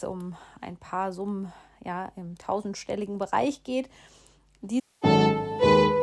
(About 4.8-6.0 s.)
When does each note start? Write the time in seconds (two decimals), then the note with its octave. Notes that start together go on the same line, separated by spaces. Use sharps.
5.03 G#1 G#2 F#3 C#4 F#4 A4
5.62 D#2 D#3 G#3 B4